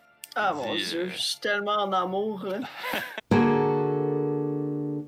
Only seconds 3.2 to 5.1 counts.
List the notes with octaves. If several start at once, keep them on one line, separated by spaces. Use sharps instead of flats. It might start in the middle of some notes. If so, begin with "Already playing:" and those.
D3 A#3 F#4 G#4 A4